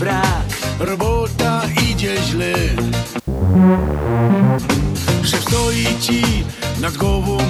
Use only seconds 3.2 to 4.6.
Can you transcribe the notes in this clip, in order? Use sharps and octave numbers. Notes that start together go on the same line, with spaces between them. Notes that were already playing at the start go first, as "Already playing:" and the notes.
C2
F#2
F#3
D2
A#2
G3
C3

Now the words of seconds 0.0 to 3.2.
brak. Robota idzie źle